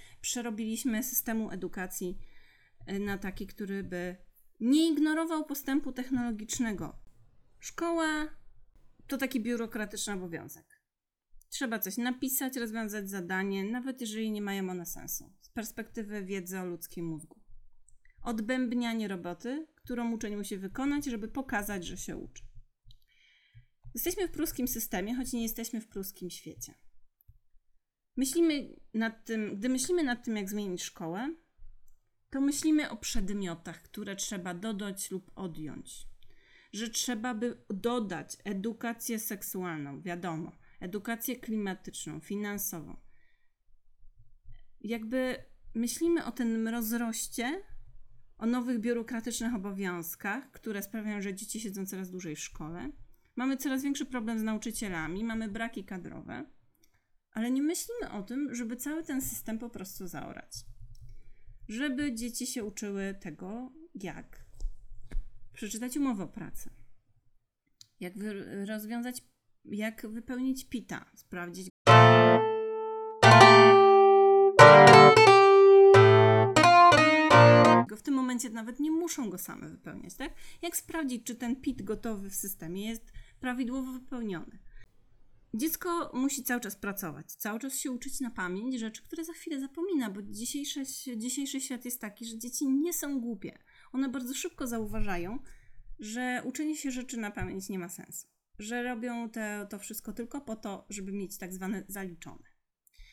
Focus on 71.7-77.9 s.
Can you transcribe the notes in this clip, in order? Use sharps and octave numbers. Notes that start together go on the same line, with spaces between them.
A#2 F3 A3 A4
A#2 A3 G4
F4
G4
D3 G3 A#3 A#4
A#4
A4
A4
G4
A2 A3
D#4
F4
D4
D#4
A#2 F3 A#3 D4
D#4